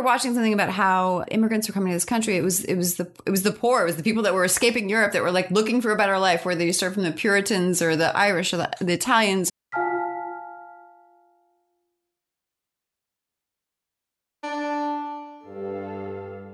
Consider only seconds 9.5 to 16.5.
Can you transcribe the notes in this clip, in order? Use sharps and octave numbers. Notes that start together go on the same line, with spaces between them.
F4 F5 G#5 A5 F6 B6
D4
G2 A4 F5